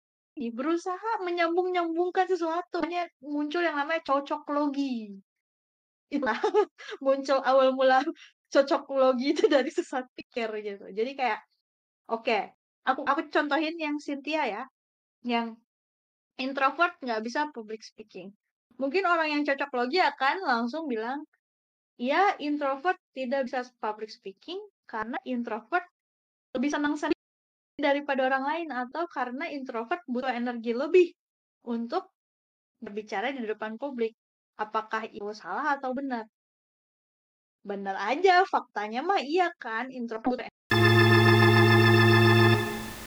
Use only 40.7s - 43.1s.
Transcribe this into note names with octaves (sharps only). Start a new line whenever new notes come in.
A2 F4 G#4 A5 A6